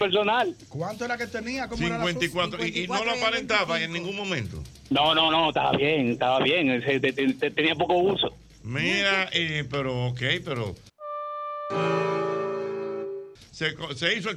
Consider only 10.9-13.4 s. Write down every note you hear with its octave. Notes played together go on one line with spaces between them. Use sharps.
D5
A2 C#3 E3 G4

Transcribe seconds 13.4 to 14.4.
se, co- se hizo el